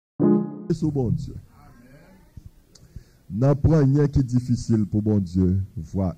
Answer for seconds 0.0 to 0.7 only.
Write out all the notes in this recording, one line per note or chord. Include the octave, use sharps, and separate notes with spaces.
D3 F3 G#3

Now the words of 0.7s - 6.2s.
sou bon Diyo. Nan pranyen ki difisil pou bon Diyo, vwa